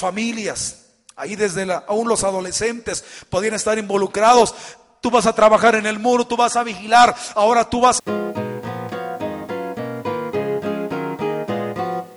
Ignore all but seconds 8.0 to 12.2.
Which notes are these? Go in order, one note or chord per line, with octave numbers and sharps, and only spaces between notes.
F3 G#3 B3 F4
B2 G#3 D#4
A#2 F3 B3
F3 B3 F#4 C#5 F5
F2 D#3 G#3 D#4
F#3 C#4 F4 B4 F5
B2 A#3 C#4
D#3 A#3 F4 B4
C#3 F3 G#3 C#4 G#4
F3 G#3 C#4 G#4
D#3 F#3 C#4 F4 A#4
D#3 A#3 D#4 G#4
A#2 G#3 B3 F4 G#4
F3 B3 F#4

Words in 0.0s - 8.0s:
familias. Ahí desde la, aún los adolescentes podían estar involucrados. Tú vas a trabajar en el muro, tú vas a vigilar, ahora tú vas